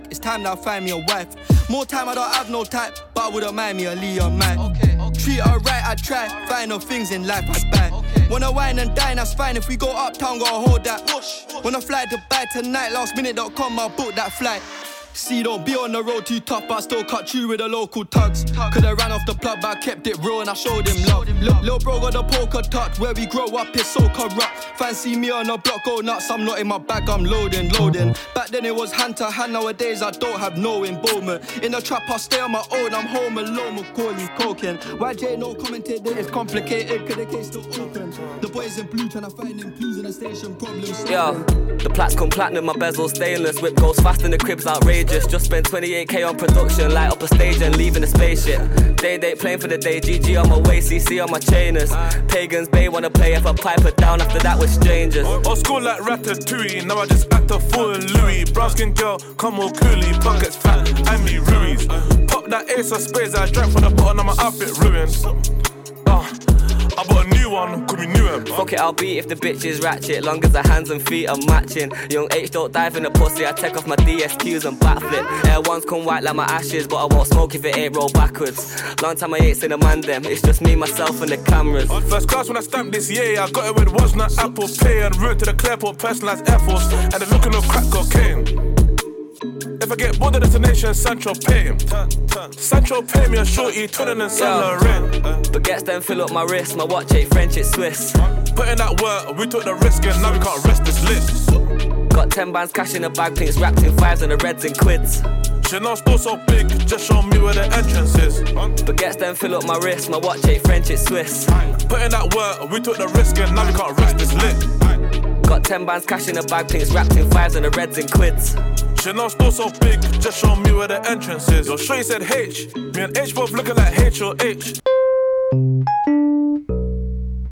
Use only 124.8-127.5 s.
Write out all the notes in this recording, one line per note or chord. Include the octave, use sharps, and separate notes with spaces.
C5
C3
G#5
D4
B1